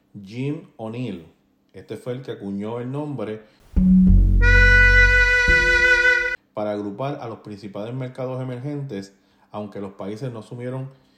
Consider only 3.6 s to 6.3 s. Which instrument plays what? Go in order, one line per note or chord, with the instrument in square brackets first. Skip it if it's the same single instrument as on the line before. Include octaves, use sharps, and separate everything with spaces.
[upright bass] F#3
F#1
[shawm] B4
[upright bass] F4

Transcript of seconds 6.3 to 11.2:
para agrupar a los principales mercados emergentes, aunque los países no asumieron